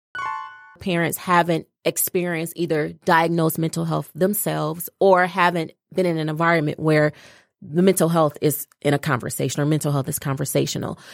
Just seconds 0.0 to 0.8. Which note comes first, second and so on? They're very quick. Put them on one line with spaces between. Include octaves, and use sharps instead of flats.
F#6 C#6 C6 A5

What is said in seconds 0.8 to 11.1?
parents haven't experienced either diagnosed mental health themselves or haven't been in an environment where the mental health is in a conversation or mental health is conversational.